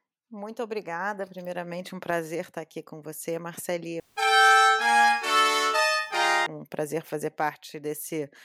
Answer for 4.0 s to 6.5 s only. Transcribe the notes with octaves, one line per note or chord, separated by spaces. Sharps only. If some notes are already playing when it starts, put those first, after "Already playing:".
A4 G5
A#3 G#5
A3 D4 F#4 A4
D#5 A5
G3 F4 G#4 D#5 G5 A#5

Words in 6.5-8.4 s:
Um prazer fazer parte desse,